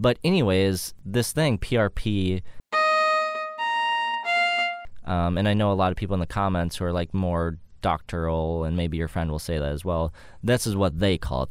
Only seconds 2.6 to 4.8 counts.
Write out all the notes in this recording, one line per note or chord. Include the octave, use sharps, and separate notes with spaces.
D#5
A#5
F5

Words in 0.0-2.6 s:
But anyways, this thing PRP,